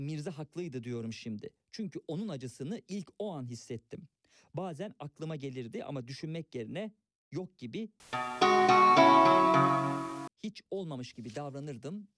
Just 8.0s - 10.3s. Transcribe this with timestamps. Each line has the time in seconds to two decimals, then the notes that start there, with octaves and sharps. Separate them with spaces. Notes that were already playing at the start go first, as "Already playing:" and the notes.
8.13 B2
8.41 G#3 F#4
8.68 B2 F#4
8.97 C#4 E4
9.25 F#3
9.54 C#3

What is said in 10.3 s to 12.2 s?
hiç olmamış gibi davranırdım